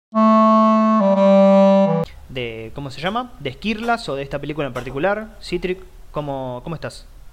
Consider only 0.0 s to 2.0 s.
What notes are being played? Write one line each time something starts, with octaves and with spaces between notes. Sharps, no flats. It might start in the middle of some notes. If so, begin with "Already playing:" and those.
A3
G3
G3
E3